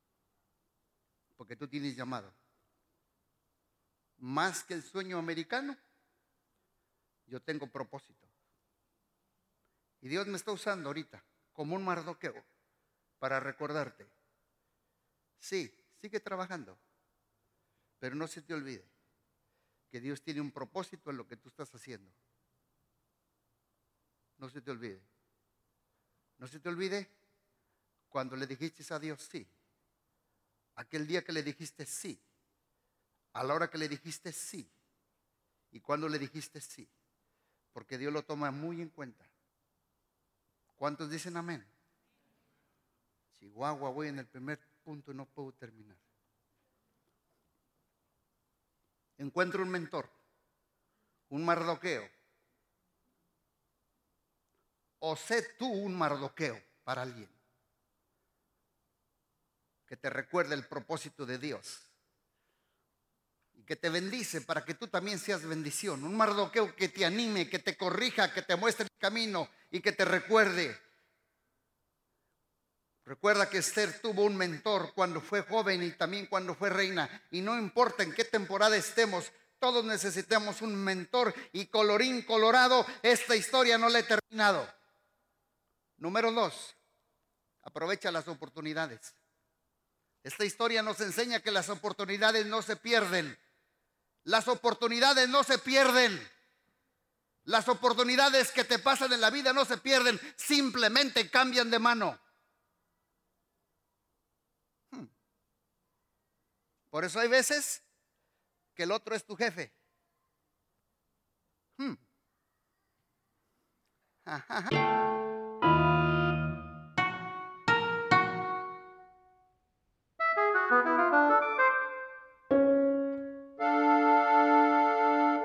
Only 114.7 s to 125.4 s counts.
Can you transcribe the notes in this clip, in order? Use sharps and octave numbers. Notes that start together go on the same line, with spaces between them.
A3 F5 G5
D#2 E4 F4 D#5 B5
F#4
A#4
F#4
E5
G#4
F#4
B3
E4
F4
D4
A4
D6
C5
C#4
D4 A4 F5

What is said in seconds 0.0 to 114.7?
Porque tú tienes llamado. Más que el sueño americano, yo tengo propósito. Y Dios me está usando ahorita como un mardoqueo para recordarte. Sí, Sigue trabajando. Pero no se te olvide que Dios tiene un propósito en lo que tú estás haciendo. No se te olvide. No se te olvide cuando le dijiste a Dios sí. Aquel día que le dijiste sí. A la hora que le dijiste sí. Y cuando le dijiste sí. Porque Dios lo toma muy en cuenta. ¿Cuántos dicen amén? Chihuahua, voy en el primer punto no puedo terminar. Encuentro un mentor, un mardoqueo. O sé tú un mardoqueo para alguien que te recuerde el propósito de Dios y que te bendice para que tú también seas bendición. Un mardoqueo que te anime, que te corrija, que te muestre el camino y que te recuerde Recuerda que Esther tuvo un mentor cuando fue joven y también cuando fue reina. Y no importa en qué temporada estemos, todos necesitamos un mentor. Y colorín colorado, esta historia no la he terminado. Número dos, aprovecha las oportunidades. Esta historia nos enseña que las oportunidades no se pierden. Las oportunidades no se pierden. Las oportunidades que te pasan en la vida no se pierden, simplemente cambian de mano. Por eso hay veces que el otro es tu jefe. Hmm.